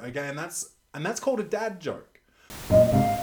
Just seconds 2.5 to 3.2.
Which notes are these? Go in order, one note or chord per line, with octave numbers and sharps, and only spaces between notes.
F#2 A#2 D#5
D#5
G#2 C3 F5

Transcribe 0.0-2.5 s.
again. that's and that's called a dad joke.